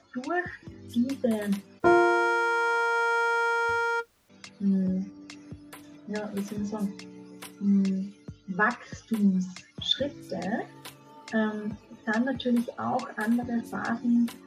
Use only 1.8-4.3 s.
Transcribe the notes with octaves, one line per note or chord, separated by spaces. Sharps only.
F4 A#4